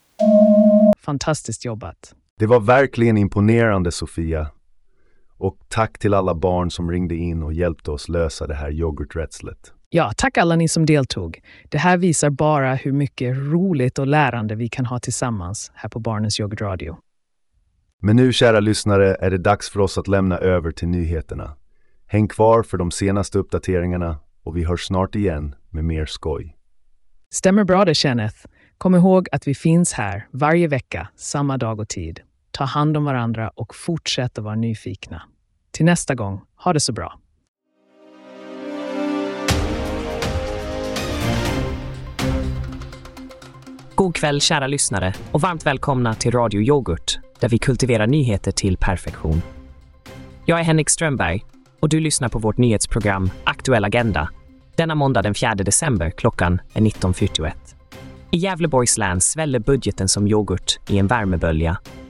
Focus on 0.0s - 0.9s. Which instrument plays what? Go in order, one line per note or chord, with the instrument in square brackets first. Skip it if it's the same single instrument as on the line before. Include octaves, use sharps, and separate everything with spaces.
[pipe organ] G#3 A3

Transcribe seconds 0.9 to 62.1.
Fantastiskt jobbat. Det var verkligen imponerande Sofia. Och tack till alla barn som ringde in och hjälpte oss lösa det här yoghurträtslet. Ja, tack alla ni som deltog. Det här visar bara hur mycket roligt och lärande vi kan ha tillsammans här på Barnens yoghurtradio. Men nu, kära lyssnare, är det dags för oss att lämna över till nyheterna. Häng kvar för de senaste uppdateringarna och vi hörs snart igen med mer skoj. Stämmer bra det, Kenneth. Kom ihåg att vi finns här varje vecka, samma dag och tid. Ta hand om varandra och fortsätt att vara nyfikna. Till nästa gång, ha det så bra. God kväll kära lyssnare och varmt välkomna till Radio Yoghurt där vi kultiverar nyheter till perfektion. Jag är Henrik Strömberg och du lyssnar på vårt nyhetsprogram Aktuell Agenda denna måndag den 4 december klockan är 19.41. I Gävleborgs län sväller budgeten som yoghurt i en värmebölja.